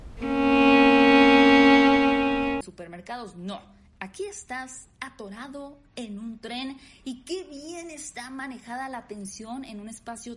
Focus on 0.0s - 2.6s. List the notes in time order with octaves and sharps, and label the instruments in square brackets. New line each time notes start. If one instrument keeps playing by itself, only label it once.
[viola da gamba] A#3 C4 C#4